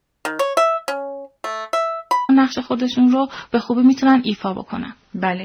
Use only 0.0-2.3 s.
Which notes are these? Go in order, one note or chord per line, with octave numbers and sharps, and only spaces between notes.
D#3
C#5
E5
C#4
A3
E5
B5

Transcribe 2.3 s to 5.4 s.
نقش خودشون رو به خوبی می‌تونن ایفا بکنن بله